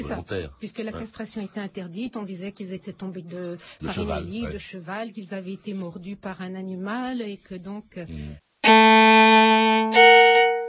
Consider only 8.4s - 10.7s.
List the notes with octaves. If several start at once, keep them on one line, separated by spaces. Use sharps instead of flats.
A3
A#4 F#5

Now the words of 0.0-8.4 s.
ça. volontaire. Puisque la Ouais. castration était interdite, on disait qu'ils étaient tombés de, De Farinelli, cheval, ouais. de cheval, qu'ils avaient été mordus par un animal et que donc, euh, Mhm.